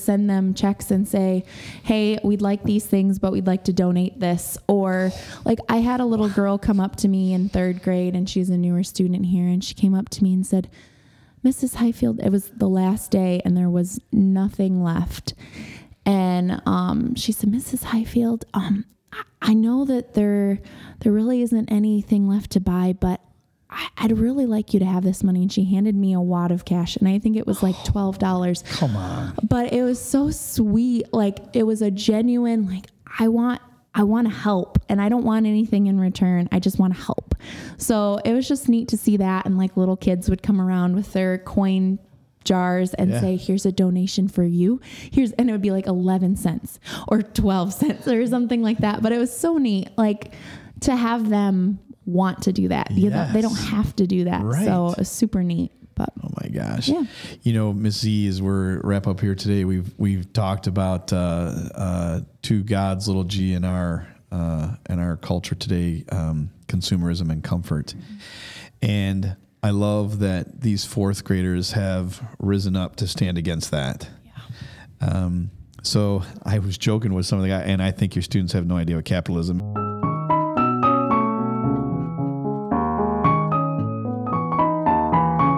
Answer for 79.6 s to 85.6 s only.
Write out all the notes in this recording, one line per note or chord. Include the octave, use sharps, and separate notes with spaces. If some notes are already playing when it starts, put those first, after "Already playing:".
Already playing: G#2
G#3 E6
D#3 C#6
D#4 B5
B2 E6
C#4 D#6
A3 C#6
B2
C#2
E3
C#3
G#3
D#2
G#3
D#3 C#6
C#4 D#6
A2
B3
D#6
E3 C#6
C#6
D#4 B5
D#2 A5
E3 B5
C#3 C#6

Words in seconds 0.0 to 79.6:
send them checks and say hey we'd like these things but we'd like to donate this. Or like i had a little girl come up to me in third grade and she's a newer student here and she came up to me and said mrs highfield it was the last day and there was nothing left. And um, she said, Mrs. Highfield, um, I- know that there there really isn't anything left to buy, but I'd really like you to have this money. And she handed me a wad of cash, and I think it was like oh, twelve dollars. Come on. But it was so sweet. Like it was a genuine like I want I want to help and I don't want anything in return. I just want to help. So it was just neat to see that and like little kids would come around with their coin jars and Yeah. say here's a donation for you. Here's and it would be like 11 cents or 12 cents or something like that. But it was so neat like to have them want to do that. You know, They don't have to do that. Right. So it's super neat. But Oh my gosh. Yeah. You know, Miss Z, as we're wrap up here today, we've we've talked about uh, uh, to God's little G in our uh, in our culture today, um, consumerism and comfort. And I love that these fourth graders have risen up to stand against that. Yeah. Um, so I was joking with some of the guys, and I think your students have no idea what capitalism